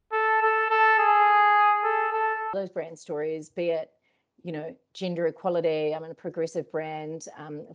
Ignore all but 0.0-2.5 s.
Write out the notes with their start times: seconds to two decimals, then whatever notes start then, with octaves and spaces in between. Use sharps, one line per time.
0.12 A4
0.41 A4
0.70 A4
0.99 G#4
1.84 A4
2.12 A4